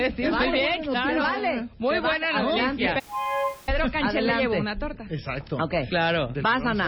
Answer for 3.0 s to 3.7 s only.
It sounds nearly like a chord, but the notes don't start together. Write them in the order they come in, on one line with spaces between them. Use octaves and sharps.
G#5 C6 C#5